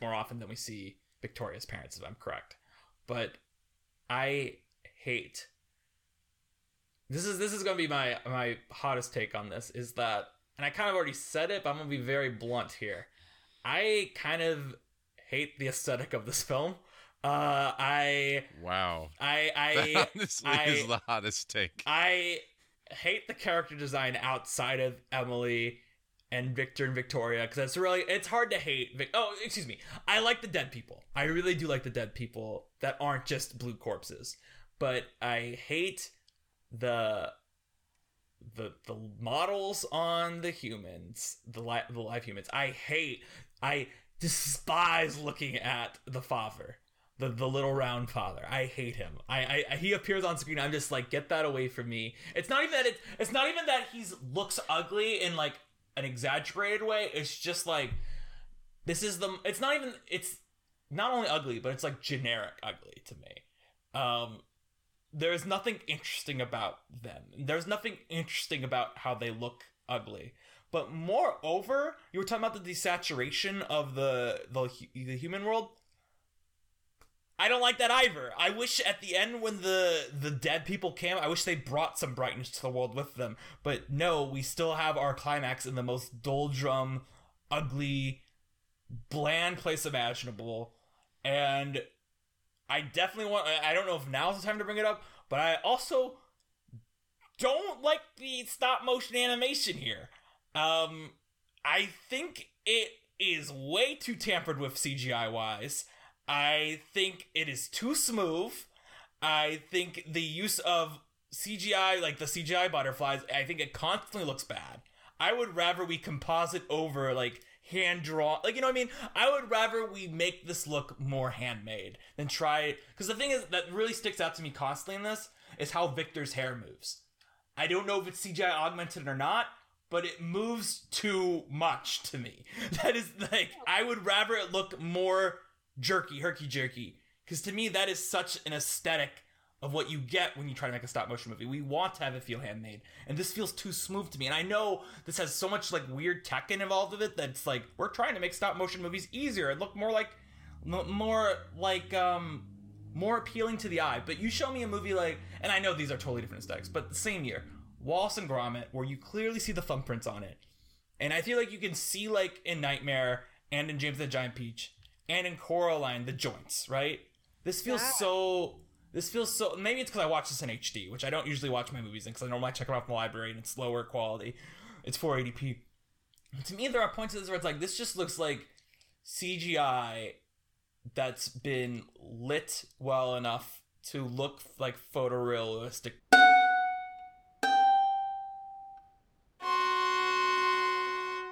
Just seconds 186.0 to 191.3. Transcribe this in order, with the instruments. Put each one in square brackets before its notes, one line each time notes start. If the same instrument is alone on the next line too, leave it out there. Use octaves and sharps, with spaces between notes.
[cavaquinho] F#5
G5
[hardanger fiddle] F#4 C6